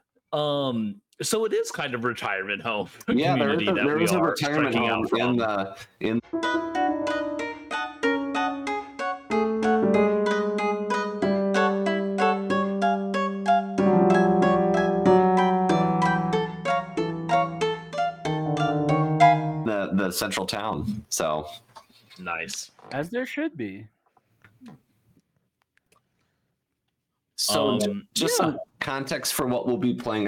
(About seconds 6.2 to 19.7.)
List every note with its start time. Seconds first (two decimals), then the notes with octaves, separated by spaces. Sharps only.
6.33 E4
6.43 B4 D#5
6.54 E4
6.75 D4 F#4
6.88 D#4
7.01 D4
7.07 B4 D#5
7.39 A#4
7.71 D#5 F#5 A5
8.03 C#4 A#4
8.35 D#5 F#5 A5
8.67 G#4
8.99 C#5 F#5
9.30 A3 G#4
9.62 A3 C#5 F#5
9.82 G3
9.94 G#3 G#4
10.26 B4 D#5
10.58 G#4
10.90 B4 D#5
11.22 G3 E4
11.54 A4 C#5 F#5
11.86 E4
12.18 A4 C#5 F#5
12.50 G3 C#5
12.82 F5 G#5
13.14 C#5
13.46 F5 G#5
13.78 G3 C#5
13.86 F#3
13.93 F3
14.01 F#3
14.10 E5 G#5
14.42 G3 C#5
14.74 E5 G#5
15.05 F#3 D5
15.37 G5 B5
15.69 E3 D5
16.02 G5 B5
16.33 A4
16.65 C#5 F5 A#5
16.97 E3 A4
17.29 C#5 F5 A#5
17.61 A4
17.93 D5 F5
18.25 D#3 A4
18.46 D3
18.57 D5 F5
18.67 D3
18.79 D3
18.89 D#3 C#5
19.20 F5 G#5 B5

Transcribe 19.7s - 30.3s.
the the central town. So Nice. As there should be. so Um, just yeah. some context for what we'll be playing.